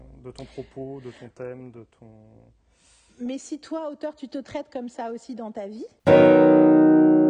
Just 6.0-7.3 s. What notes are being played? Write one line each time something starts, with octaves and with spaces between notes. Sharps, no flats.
D#3 F#3 B3 D#4